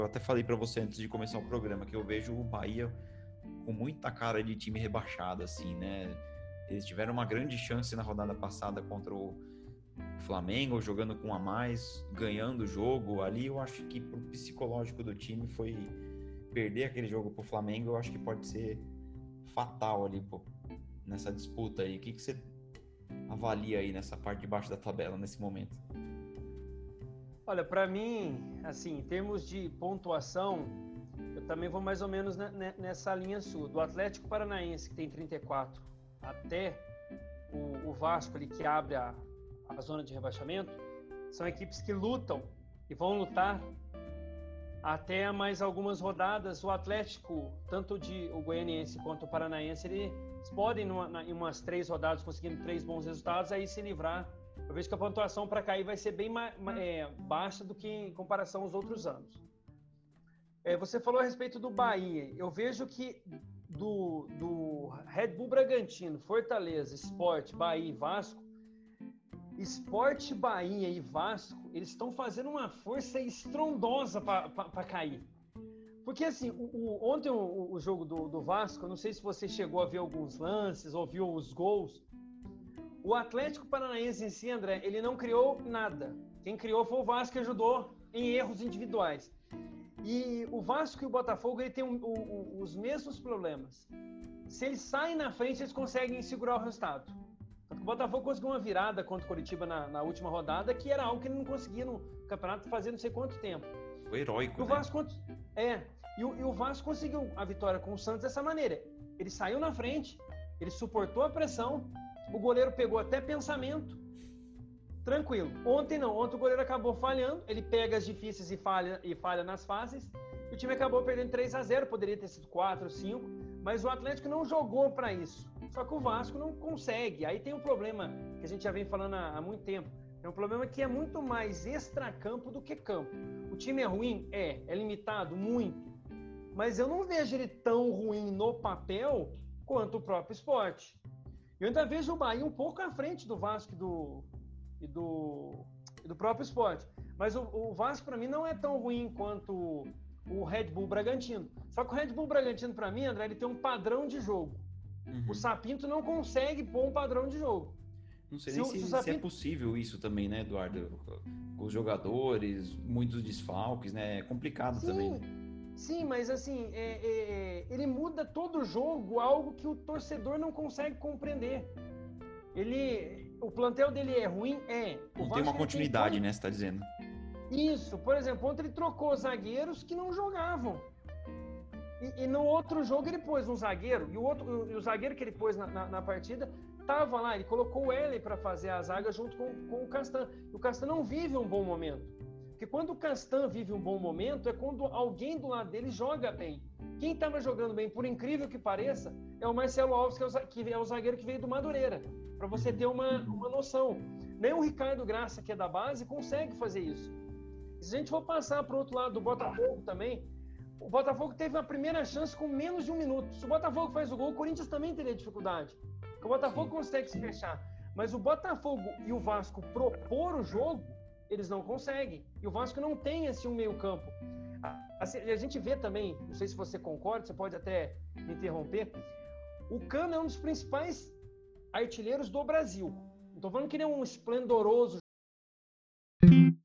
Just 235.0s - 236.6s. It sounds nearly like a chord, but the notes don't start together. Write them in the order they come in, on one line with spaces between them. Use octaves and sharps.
F3 E3 C4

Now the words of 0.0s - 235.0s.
até falei para você antes de começar o programa que eu vejo o Bahia com muita cara de time rebaixado, assim, né? Eles tiveram uma grande chance na rodada passada contra o Flamengo, jogando com um a mais, ganhando o jogo. Ali eu acho que pro psicológico do time foi perder aquele jogo pro Flamengo, eu acho que pode ser fatal ali pô, nessa disputa aí. O que, que você avalia aí nessa parte de baixo da tabela nesse momento? Olha, para mim, assim, em termos de pontuação, eu também vou mais ou menos nessa linha sua. Do Atlético Paranaense, que tem 34, até o, o Vasco, ali, que abre a, a zona de rebaixamento, são equipes que lutam e vão lutar até mais algumas rodadas. O Atlético, tanto de o goianiense quanto o paranaense, eles podem, numa, em umas três rodadas, conseguindo três bons resultados, aí se livrar. Eu vejo que a pontuação para cair vai ser bem é, baixa do que em comparação aos outros anos. É, você falou a respeito do Bahia. Eu vejo que do, do Red Bull Bragantino, Fortaleza, Sport, Bahia e Vasco, Esporte Bahia e Vasco, eles estão fazendo uma força estrondosa para cair. Porque assim, o, o, ontem o, o jogo do, do, Vasco, não sei se você chegou a ver alguns lances, ouviu os gols. O Atlético Paranaense em si, André, ele não criou nada. Quem criou foi o Vasco que ajudou em erros individuais. E o Vasco e o Botafogo ele tem os mesmos problemas. Se eles saem na frente, eles conseguem segurar o resultado. O Botafogo conseguiu uma virada contra o Coritiba na, na, última rodada, que era algo que ele não conseguia no campeonato fazer não sei quanto tempo. Foi heróico. E o né? Vasco, é, e o, e o Vasco conseguiu a vitória com o Santos dessa maneira. Ele saiu na frente, ele suportou a pressão, o goleiro pegou até pensamento, tranquilo. Ontem não, ontem o goleiro acabou falhando, ele pega as difíceis e falha, e falha nas fáceis. E o time acabou perdendo 3 a 0 poderia ter sido 4 ou 5, mas o Atlético não jogou para isso. Só que o Vasco não consegue. Aí tem um problema que a gente já vem falando há, muito tempo. É um problema que é muito mais extracampo do que campo. O time é ruim? É. É limitado? Muito. Mas eu não vejo ele tão ruim no papel quanto o próprio esporte. Eu ainda vejo o Bahia um pouco à frente do Vasco e do, e do, e do próprio esporte. Mas o, o Vasco, para mim, não é tão ruim quanto o Red Bull Bragantino. Só que o Red Bull Bragantino, para mim, André, ele tem um padrão de jogo. Uhum. O Sapinto não consegue pôr um padrão de jogo. Não sei se nem se, se, Sapinto... se, é possível isso também, né, Eduardo? Com os jogadores, muitos desfalques, né? É complicado sim, também. Sim, mas assim, é, é, ele muda todo o jogo, algo que o torcedor não consegue compreender. Ele, o plantel dele é ruim, é. O não tem uma continuidade, tem... né? Você está dizendo? Isso. Por exemplo, ontem ele trocou zagueiros que não jogavam. E, e, no outro jogo ele pôs um zagueiro, e o, outro, o zagueiro que ele pôs na, na, na partida tava lá, ele colocou o Ellen para fazer a zaga junto com, com o Castan. E o Castan não vive um bom momento. Porque quando o Castan vive um bom momento é quando alguém do lado dele joga bem. Quem estava jogando bem, por incrível que pareça, é o Marcelo Alves, que é o, é zagueiro que veio do Madureira. Para você ter uma, uma noção. Nem o Ricardo Graça, que é da base, consegue fazer isso. Se a gente for passar para o outro lado do Botafogo também, o Botafogo teve a primeira chance com menos de um minuto. Se o Botafogo faz o gol, o Corinthians também teria dificuldade. Porque o Botafogo Sim. consegue se fechar. Mas o Botafogo e o Vasco propor o jogo, eles não conseguem. E o Vasco não tem esse um meio-campo. Assim, a gente vê também, não sei se você concorda, você pode até me interromper. O Cano é um dos principais artilheiros do Brasil. Não estou falando que ele é um esplendoroso